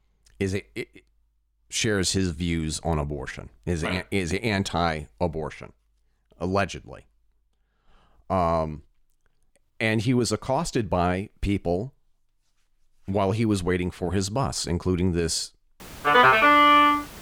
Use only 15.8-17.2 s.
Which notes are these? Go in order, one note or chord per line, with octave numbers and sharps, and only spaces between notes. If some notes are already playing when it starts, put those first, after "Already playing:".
D3
B3
C3
A3
D4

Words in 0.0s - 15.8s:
is a it, shares his views on abortion is Right. is anti-abortion allegedly. Um, and he was accosted by people while he was waiting for his bus, including this